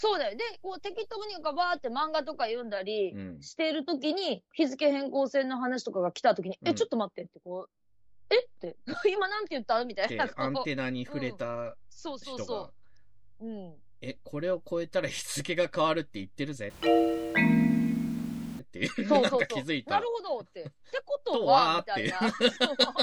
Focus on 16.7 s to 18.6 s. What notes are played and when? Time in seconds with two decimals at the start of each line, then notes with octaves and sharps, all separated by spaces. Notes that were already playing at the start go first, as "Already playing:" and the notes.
16.83 E4 A#4 D5 F5
17.35 E3 G#3 A#3 C4 C#4